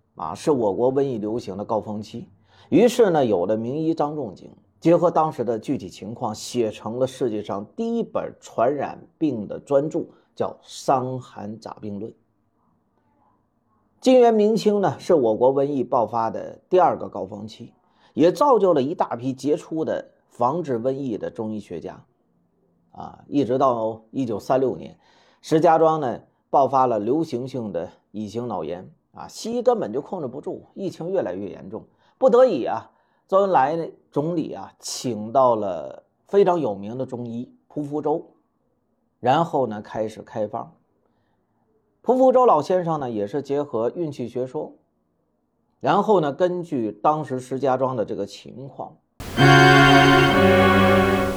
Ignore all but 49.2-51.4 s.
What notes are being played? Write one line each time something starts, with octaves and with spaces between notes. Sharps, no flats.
C#3 F4 F#4 F5 F#5 G6
G2 G3 C#4 F#4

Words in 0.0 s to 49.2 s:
啊，是我国瘟疫流行的高峰期，于是呢，有的名医张仲景结合当时的具体情况，写成了世界上第一本传染病的专著，叫《伤寒杂病论》。金元明清呢，是我国瘟疫爆发的第二个高峰期，也造就了一大批杰出的防治瘟疫的中医学家。啊，一直到一九三六年，石家庄呢爆发了流行性的乙型脑炎，啊，西医根本就控制不住，疫情越来越严重，不得已啊，周恩来总理啊请到了非常有名的中医蒲福州，然后呢开始开方。蒲福州老先生呢，也是结合运气学说，然后呢，根据当时石家庄的这个情况，